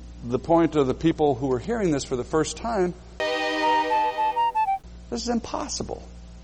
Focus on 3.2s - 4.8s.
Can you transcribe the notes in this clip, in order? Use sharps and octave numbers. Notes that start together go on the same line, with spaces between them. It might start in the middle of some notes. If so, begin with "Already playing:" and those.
Already playing: D#4 G4 B4 D#5
A#5
A5
A5
A#5
A5
G5